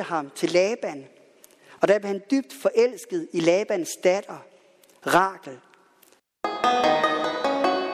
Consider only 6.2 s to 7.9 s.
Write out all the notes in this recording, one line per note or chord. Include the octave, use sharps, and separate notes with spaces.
G#4
B3
D#3
D#5
B4
C#4
F#4